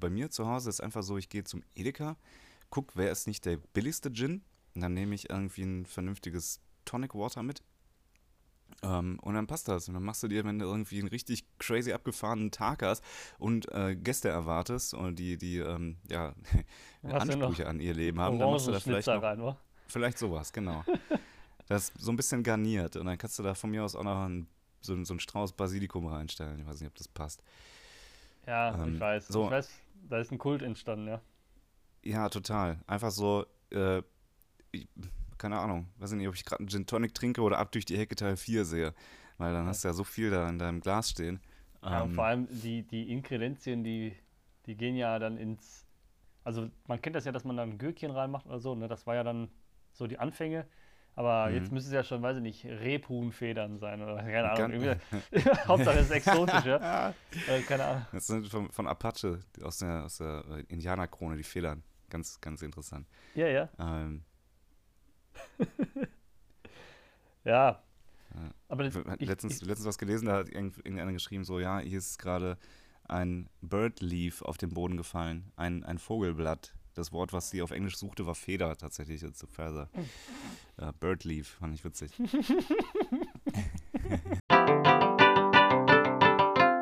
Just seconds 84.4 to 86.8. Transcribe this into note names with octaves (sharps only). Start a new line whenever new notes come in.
F3 B3 E4 G4
D3
F3 B3 E4 G4
G3
D4 G4 B4 D5
G3
D4 G4 B4 D5
C3
G3 D4 A4
C3
G3 D4 A4
G3
C4 F4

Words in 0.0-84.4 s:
Bei mir zu Hause ist einfach so, ich gehe zum Edeka, guck, wer ist nicht der billigste Gin. Und dann nehme ich irgendwie ein vernünftiges Tonic Water mit. Ähm, und dann passt das. Und dann machst du dir, wenn du irgendwie einen richtig crazy abgefahrenen Tag hast und äh, Gäste erwartest und die, die ähm, ja? Ansprüche an ihr Leben haben, dann machst du da vielleicht noch, rein, wa? vielleicht sowas, genau. das ist so ein bisschen garniert und dann kannst du da von mir aus auch noch einen, so, so einen Strauß Basilikum reinstellen. Ich weiß nicht, ob das passt. Ja, Ähm, ich weiß. so. Ich weiß, da ist ein Kult entstanden, ja. Ja, total. Einfach so, äh, ich, keine Ahnung, weiß nicht, ob ich gerade einen Gin Tonic trinke oder ab durch die Hecke Teil 4 sehe. Weil dann hast du ja so viel da in deinem Glas stehen. ja Ähm, vor allem die, die Inkredenzien, die, die gehen ja dann ins. Also man kennt das ja, dass man dann ein Gürkchen reinmacht oder so, ne? Das war ja dann so die Anfänge. Aber Mhm. jetzt müsste es ja schon, weiß ich nicht, Rebhuhnfedern sein oder keine Ahnung. Irgendwie, Hauptsache es ist exotisch, ja. Äh, keine Ahnung. Das sind von, von Apache aus der, aus der Indianerkrone, die Federn. Ganz, ganz interessant. Ja, ja. Ähm, Ja. Ja. Aber ich, letztens, ich, letztens was gelesen, da hat irgend- irgendeiner geschrieben, so, ja, hier ist gerade ein Bird Leaf auf den Boden gefallen. Ein, ein Vogelblatt. Das Wort, was sie auf Englisch suchte, war Feder tatsächlich. It's a feather. Äh, Bird Leaf, fand ich witzig.